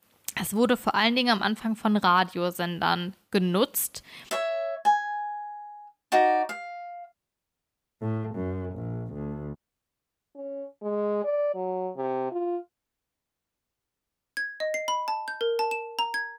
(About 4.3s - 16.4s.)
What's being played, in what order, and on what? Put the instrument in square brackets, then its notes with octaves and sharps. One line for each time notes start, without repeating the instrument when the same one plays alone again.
[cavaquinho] C#5 E5
G#5
D#4 F#4 D5
F5
[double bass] A2
F#2
A#1
D2
[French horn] C#4
G#3
D5
F#3
C3
F4
[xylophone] G#6
D#5
C7
B5
A5
G6
A#4
A5
E7
A#5
G#6